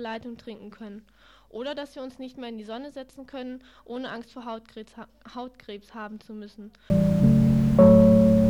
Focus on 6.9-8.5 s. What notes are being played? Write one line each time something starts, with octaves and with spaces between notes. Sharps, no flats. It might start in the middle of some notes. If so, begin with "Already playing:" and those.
Already playing: A2 E3 G3 D5
C#2 C#3 F#3 A3
A2 F#3 A3 C#5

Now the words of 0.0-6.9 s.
Leitung trinken können oder dass wir uns nicht mehr in die Sonne setzen können, ohne Angst vor Hautkrebs, Hautkrebs haben zu müssen